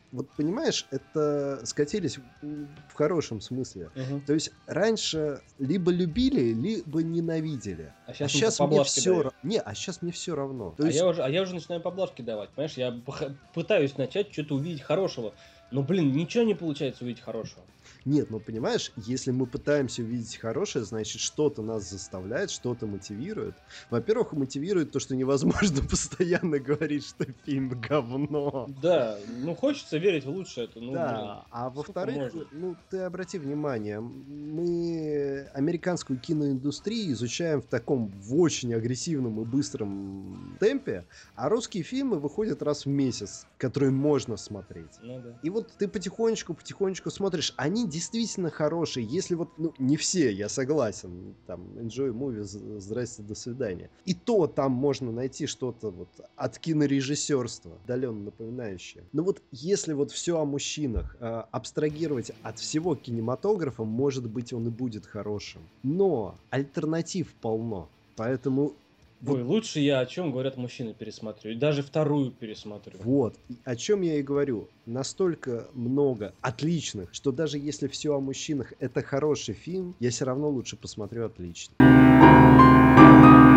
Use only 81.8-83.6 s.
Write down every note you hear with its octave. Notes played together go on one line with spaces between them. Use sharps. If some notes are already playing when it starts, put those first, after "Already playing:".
Already playing: D2 C3 D#3
D2 C3 D#3 A#5
C6
D2 C3 D#3 D6
D#6